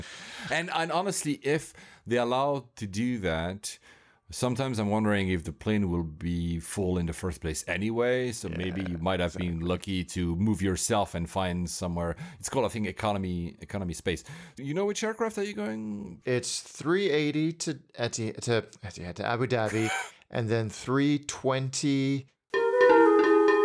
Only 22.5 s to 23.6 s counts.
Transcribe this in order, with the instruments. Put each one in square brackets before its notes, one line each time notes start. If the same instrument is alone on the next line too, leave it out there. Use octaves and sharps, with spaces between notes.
[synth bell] G4 [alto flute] A#4
[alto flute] B4
[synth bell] G4
[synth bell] E4 [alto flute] A#4
[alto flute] G#4
[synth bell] E4
[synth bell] G4 [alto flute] G#4
[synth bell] G4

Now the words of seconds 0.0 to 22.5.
and and honestly, if they allow to do that, Sometimes I'm wondering if the plane will be full in the first place anyway. So maybe you might have been lucky to move yourself and find somewhere. It's called, I think, economy economy space. Do You know which aircraft are you going? It's 380 to Etihad to, Etihad, to Abu Dhabi, and then 320